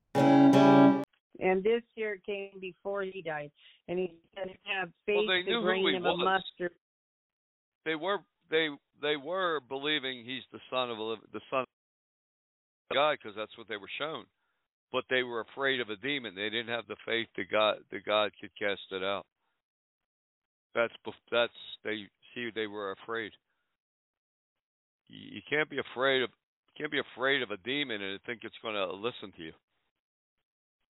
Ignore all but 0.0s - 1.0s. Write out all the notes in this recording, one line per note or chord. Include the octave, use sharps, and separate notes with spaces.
C#3 G3 C#4 E4
C#3 G3 C#4 E4